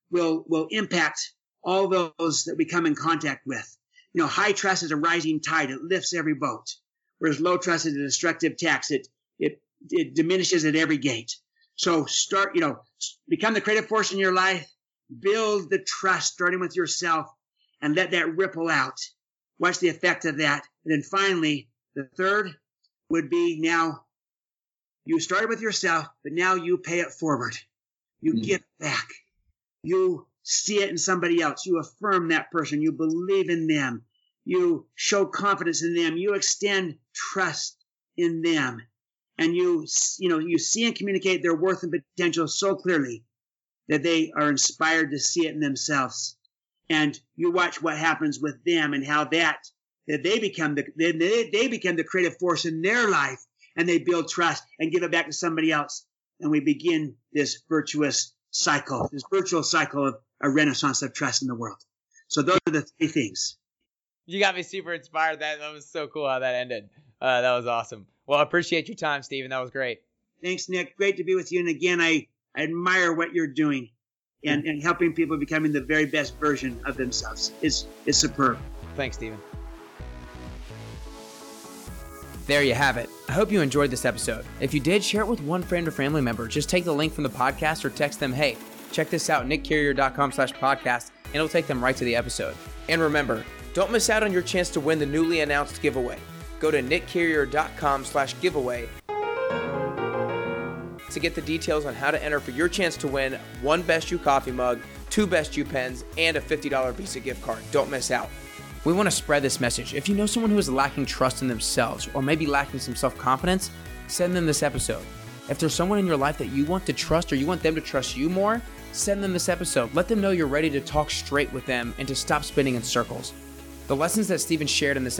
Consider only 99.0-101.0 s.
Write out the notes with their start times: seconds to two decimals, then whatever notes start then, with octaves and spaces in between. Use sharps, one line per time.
99.09 G#4
99.22 A#4
99.36 C5
99.50 E2 A#4 C#5
99.66 C#3
99.74 G#4 C5
99.81 F3
99.97 A#1 G4 A#4
100.13 A#2 G#4 C5
100.29 F3 A#4 C#5
100.45 E2
100.61 C3
100.77 F3